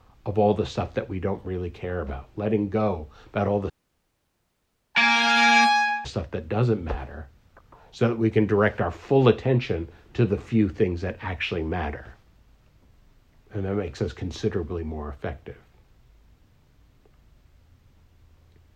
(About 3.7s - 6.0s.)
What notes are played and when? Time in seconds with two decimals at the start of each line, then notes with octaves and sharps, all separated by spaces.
4.97 A#3 A#4 G#5